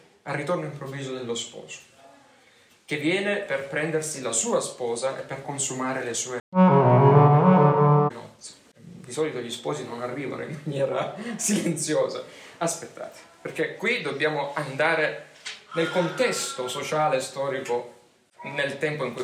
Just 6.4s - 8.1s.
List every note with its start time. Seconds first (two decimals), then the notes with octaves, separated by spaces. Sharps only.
6.55 F#3
6.70 C#3
6.85 B2
6.99 C#3
7.14 D3
7.29 D3
7.43 F#3
7.58 D3
7.73 D3